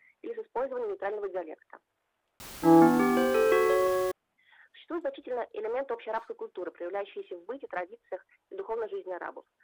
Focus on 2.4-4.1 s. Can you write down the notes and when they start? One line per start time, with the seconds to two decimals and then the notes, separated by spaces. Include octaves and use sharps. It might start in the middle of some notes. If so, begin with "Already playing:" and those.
2.63 E3 D4
2.82 B3
2.99 G4
3.17 C5
3.34 A4
3.52 F#4
3.70 C#5
3.87 F#4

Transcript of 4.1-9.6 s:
Существуют значительные элементы общеарабской культуры, проявляющиеся в быте, традициях и духовной жизни арабов.